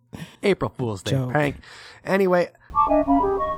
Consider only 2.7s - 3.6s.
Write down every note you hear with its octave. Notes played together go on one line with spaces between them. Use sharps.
A5 A#5 C#6 D6
D4 D#5 E5 G#5
C#4 F5 A#5 B5
G4 G#4
D#5 C#6